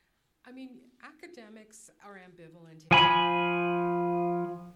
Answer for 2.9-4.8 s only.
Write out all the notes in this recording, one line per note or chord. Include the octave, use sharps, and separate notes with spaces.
F3 G#5 B5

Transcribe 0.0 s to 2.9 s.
I mean, academics are ambivalent